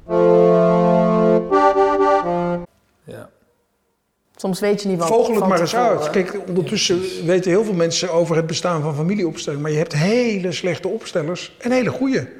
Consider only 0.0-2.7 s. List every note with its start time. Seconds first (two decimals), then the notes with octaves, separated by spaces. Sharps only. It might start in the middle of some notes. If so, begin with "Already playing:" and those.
0.08 F3 A3
1.51 D4 G4
1.75 D4 G4
1.99 D4 G4
2.23 F3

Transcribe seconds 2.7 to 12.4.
Ja. Soms weet je niet wat Vogel het maar eens uit. Kijk, ondertussen weten heel veel mensen over het bestaan van familieopstellingen. Maar je hebt hele slechte opstellers en hele goede.